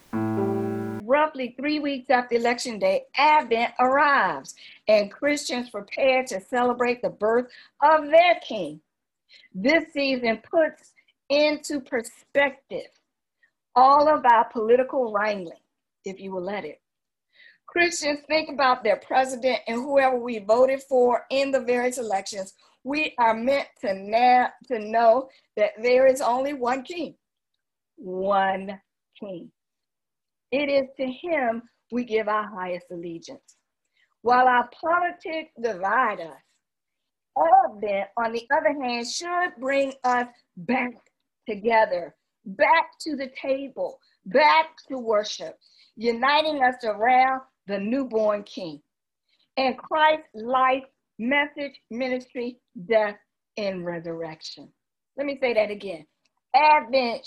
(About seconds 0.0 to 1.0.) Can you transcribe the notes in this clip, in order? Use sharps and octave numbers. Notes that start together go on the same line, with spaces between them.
A2
G3